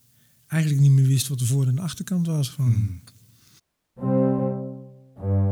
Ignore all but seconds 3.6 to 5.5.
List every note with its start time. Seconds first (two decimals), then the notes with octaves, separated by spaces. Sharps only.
4.00 C3 G3 C4
5.20 G2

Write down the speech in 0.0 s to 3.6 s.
eigenlijk niet meer wist wat de voor- en de achterkant was. Van. Mhm.